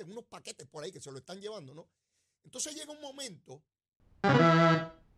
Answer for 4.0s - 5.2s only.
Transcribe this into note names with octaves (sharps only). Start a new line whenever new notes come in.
G3
C#3
B3
E3